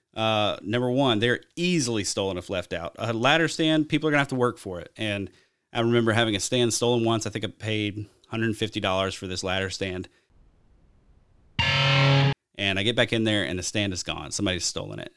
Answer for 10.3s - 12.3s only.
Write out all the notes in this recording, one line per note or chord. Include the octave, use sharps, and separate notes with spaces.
C#3 A#5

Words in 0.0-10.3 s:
Uh, number one, they're easily stolen if left out. A ladder stand, people are gonna have to work for it. And I remember having a stand stolen once. I think I paid $150 for this ladder stand,